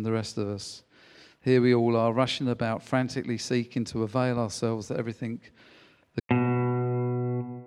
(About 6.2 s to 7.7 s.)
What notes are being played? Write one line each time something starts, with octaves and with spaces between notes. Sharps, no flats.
B2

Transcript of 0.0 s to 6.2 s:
the rest of us. Here we all are rushing about, frantically seeking to avail ourselves of everything the